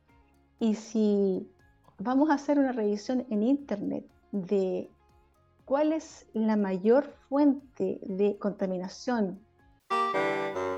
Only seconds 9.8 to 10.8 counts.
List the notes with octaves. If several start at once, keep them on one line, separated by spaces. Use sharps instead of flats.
A#3 G4
D3 E3 G3
F#2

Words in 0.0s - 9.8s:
Y si vamos a hacer una revisión en internet de cuál es la mayor fuente de contaminación